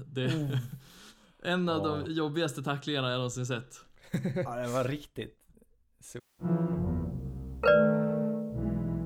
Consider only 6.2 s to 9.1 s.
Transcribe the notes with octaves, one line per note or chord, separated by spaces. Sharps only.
C#3 E3 F3
F#1 E2
C2
D#3 A3 A#4 B4 D5
B1 E3 G#3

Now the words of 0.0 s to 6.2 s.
Det, en av Ja. de jobbigaste tacklingarna jag någonsin sett. Ja det var riktigt så.